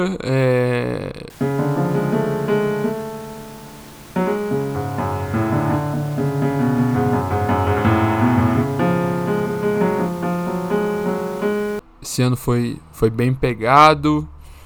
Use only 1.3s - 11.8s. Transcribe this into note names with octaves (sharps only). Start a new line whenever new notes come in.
C#3
D3
F3
G#3
A3
G#3
A3
F#3
G#3
C#3
G#2
F#2
A2
D3
D3
D3
C#3
C#3
B2
B2
G#2
F#2
G#2
F#2
G#2
G#2
A2
B2
A2
C#3
F3
G#3
G#3
G#3
G#3
F#3
F3
F3
F#3
G#3
F#3
G#3